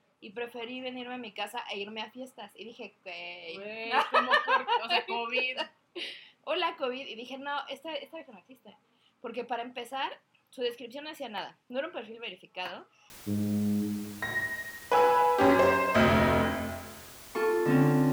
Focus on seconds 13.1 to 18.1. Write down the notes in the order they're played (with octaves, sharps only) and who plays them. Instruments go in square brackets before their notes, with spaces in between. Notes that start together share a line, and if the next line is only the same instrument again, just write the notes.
[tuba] G#2
[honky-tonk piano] A#6
B4 G#5 E6
F#2 C#4 G4
C5
F1 D2 D#5
[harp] F4 A4 C#6
D3 C4 C#4